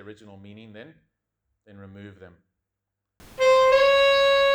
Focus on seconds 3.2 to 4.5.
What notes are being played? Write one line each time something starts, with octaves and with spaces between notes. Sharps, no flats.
C5
C#5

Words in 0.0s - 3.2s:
original meaning, then, then remove them.